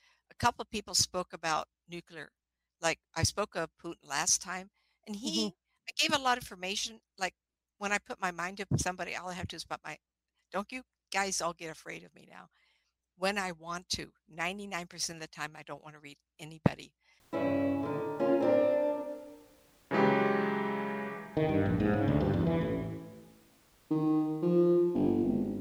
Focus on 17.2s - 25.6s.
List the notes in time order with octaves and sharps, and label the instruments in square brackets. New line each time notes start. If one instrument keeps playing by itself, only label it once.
[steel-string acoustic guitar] G2 C#3 E3 C#4 E4
D3 D#3
C#4 F4 A#4
C4 D4 A#4
[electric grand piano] C#3 E3 F#3 G#3 G4
[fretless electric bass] D#3
G2
A#1
G#2
C#3
D2
G2
E2
E3
A1
[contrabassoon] D#3
F3
G1
G#1